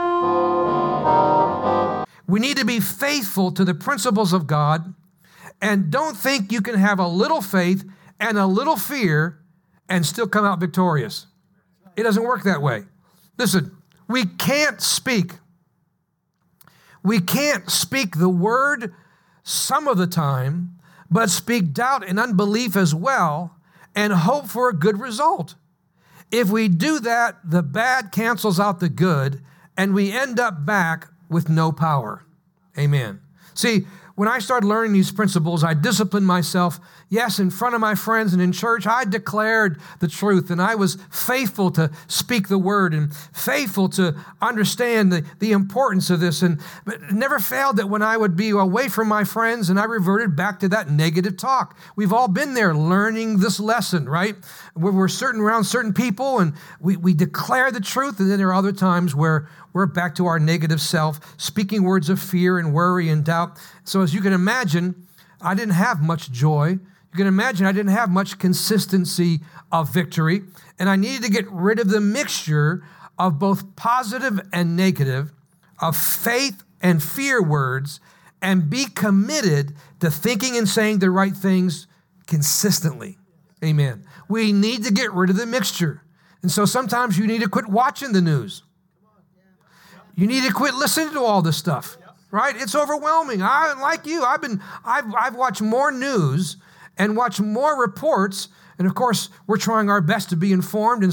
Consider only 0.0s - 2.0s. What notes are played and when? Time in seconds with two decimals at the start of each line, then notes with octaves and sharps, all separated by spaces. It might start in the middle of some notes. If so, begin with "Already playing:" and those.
Already playing: F4
0.21 G#2 F3 B3
0.63 D#2 D3 G#3 B3
1.03 F2 C3 D#3 G3 B3 D#4
1.24 D#4
1.39 G4
1.44 G2 F3 G#3 B3 F4
1.64 G4
1.87 D#3 G#3 B3